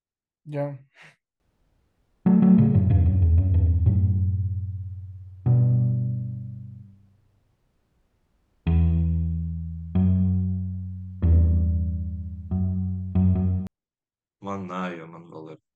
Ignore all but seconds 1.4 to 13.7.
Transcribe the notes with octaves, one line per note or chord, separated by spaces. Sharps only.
F#3 A3
F#3 A3
A2 C#3
F#2 A2
E2 G2
F#2
E2
F#2
E2 G2
F#2 A2
G2 B2
E2
F#2
E2 G2
F#2
F#2
F#2